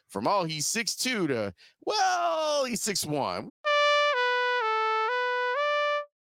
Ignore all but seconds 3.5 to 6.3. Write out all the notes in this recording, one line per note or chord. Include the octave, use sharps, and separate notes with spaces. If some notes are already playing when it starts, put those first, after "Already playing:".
D5
B4
A4
B4
D5